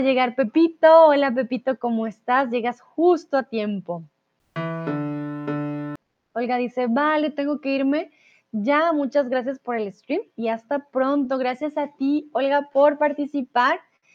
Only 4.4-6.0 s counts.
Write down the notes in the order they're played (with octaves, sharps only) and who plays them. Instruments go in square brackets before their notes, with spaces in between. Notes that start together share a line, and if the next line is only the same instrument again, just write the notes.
[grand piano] E3
D3
D3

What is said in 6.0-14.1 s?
Olga dice, vale, tengo que irme. Ya, muchas gracias por el stream y hasta pronto. Gracias a ti, Olga, por participar.